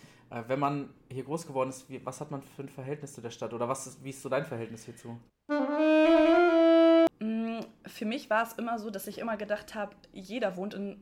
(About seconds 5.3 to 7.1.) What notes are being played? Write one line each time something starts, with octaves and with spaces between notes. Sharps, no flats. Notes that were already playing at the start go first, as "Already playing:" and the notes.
D4
C4
D4
D#4
E4
D#4
E4
F4
E4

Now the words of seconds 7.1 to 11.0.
Mm, Für mich war es immer so, dass ich immer gedacht habe, jeder wohnt in